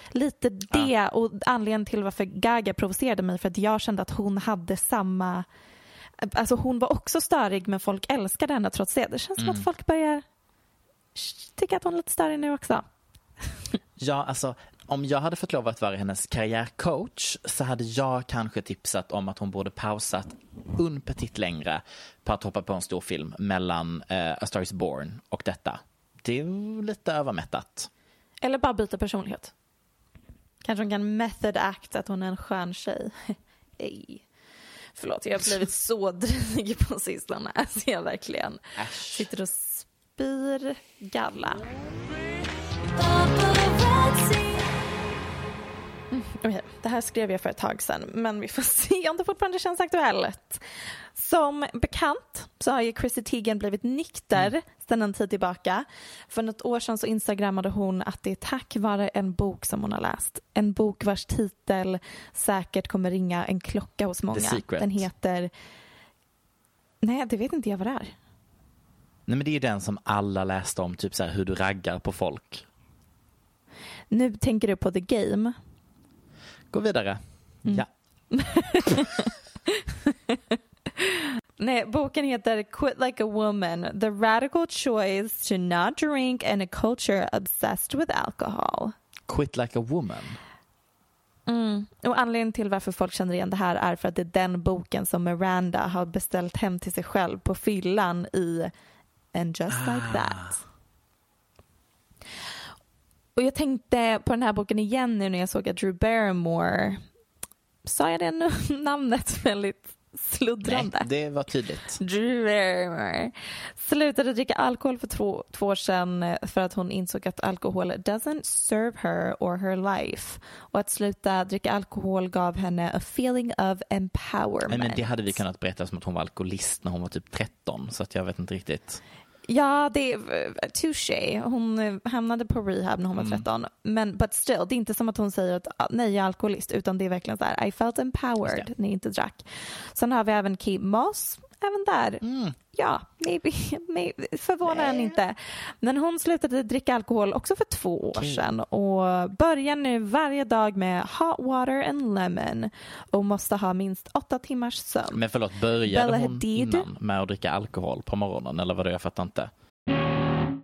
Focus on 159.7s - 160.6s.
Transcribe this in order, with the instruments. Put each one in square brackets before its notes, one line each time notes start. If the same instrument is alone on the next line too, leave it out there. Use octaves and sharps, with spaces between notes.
[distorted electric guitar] D#2 C#4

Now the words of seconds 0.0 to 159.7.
Lite det och anledningen till varför Gaga provocerade mig för att jag kände att hon hade samma... Alltså hon var också störig men folk älskade henne trots det. Det känns som Mm. att folk börjar tycka att hon är lite störig nu också. Ja, alltså om jag hade fått lov att vara hennes karriärcoach så hade jag kanske tipsat om att hon borde pausat un petit längre på att hoppa på en stor film mellan eh, A Star Is Born och detta. Det är lite övermättat. Eller bara byta personlighet. Kanske hon kan method act att hon är en skön tjej. Ej. Förlåt, jag har blivit så dryg på sistone. Alltså jag verkligen sitter och spyr galla. Mm, okej, Det här skrev jag för ett tag sedan, men vi får se om det fortfarande känns aktuellt. Som bekant så har ju Chrissy Teigen blivit nykter sedan en tid tillbaka. För något år sedan så instagrammade hon att det är tack vare en bok som hon har läst. En bok vars titel säkert kommer ringa en klocka hos många. Secret. Den heter... Nej, det vet inte jag vad det är. Nej men det är ju den som alla läste om, typ så här hur du raggar på folk. Nu tänker du på The Game. Gå vidare. Mm. Ja. Nej, boken heter Quit Like a Woman, The Radical Choice to Not Drink and a Culture Obsessed with Alcohol. Quit like a woman. Mm. Och anledningen till varför folk känner igen det här är för att det är den boken som Miranda har beställt hem till sig själv på fyllan i And Just Like That. Och jag tänkte på den här boken igen nu när jag såg att Drew Barrymore, sa jag det nu, namnet väldigt sluddrande? Nej, det var tydligt. Drew Barrymore slutade dricka alkohol för två, två år sedan för att hon insåg att alkohol doesn't serve her or her life. Och att sluta dricka alkohol gav henne a feeling of empowerment. Nej, men det hade vi kunnat berätta som att hon var alkoholist när hon var typ 13, så att jag vet inte riktigt. Ja, det är eh, touché. Hon eh, hamnade på rehab när hon var Mm. 13. Men but still, det är inte som att hon säger att ah, nej, jag är alkoholist, utan det är verkligen så här, I felt empowered när jag inte drack. Sen har vi även Kate Moss, även där. Mm. Ja, maybe, maybe, förvånar en inte. Men hon slutade dricka alkohol också för två år sedan och börjar nu varje dag med hot water and lemon och måste ha minst åtta timmars sömn. Men förlåt, började Bella hon Hadid. innan med att dricka alkohol på morgonen eller vadå? Jag fattar inte.